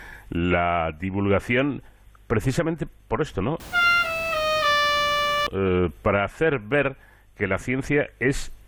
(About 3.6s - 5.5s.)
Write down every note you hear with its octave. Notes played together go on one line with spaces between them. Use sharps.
F5
E5
D#5
D5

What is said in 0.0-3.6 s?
la divulgación precisamente por esto, ¿no?